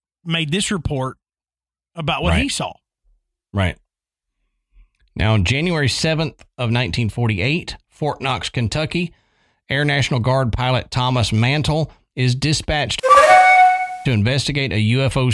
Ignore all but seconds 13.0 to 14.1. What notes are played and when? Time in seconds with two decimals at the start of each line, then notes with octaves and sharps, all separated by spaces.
13.03 C5
13.09 D6
13.16 C#5
13.22 D#5
13.28 F#5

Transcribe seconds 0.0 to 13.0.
made this report about what he saw. Right. Now, on January 7th of 1948, Fort Knox, Kentucky, Air National Guard pilot Thomas Mantell is dispatched